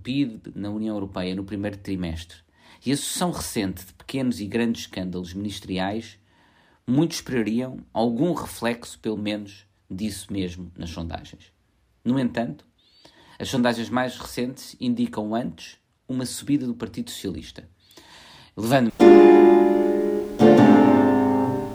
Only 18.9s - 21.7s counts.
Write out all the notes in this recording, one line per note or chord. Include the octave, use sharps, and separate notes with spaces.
G3 G#3 D4 F4 F#4 G#4
E2 D3 A3 F4 C5
G#2 C3 C4 D4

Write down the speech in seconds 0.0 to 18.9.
PIB na União Europeia no primeiro trimestre e a sucessão recente de pequenos e grandes escândalos ministeriais, muitos esperariam algum reflexo, pelo menos, disso mesmo nas sondagens. No entanto, as sondagens mais recentes indicam antes uma subida do Partido Socialista, levando